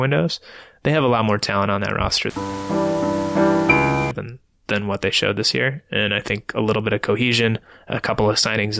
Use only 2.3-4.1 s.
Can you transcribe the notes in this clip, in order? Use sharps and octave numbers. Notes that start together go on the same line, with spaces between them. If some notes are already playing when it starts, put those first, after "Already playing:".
G2
E3 G3 D4
G2
E3 G3 D4
C#2 D7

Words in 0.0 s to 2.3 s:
windows, they have a lot more talent on that roster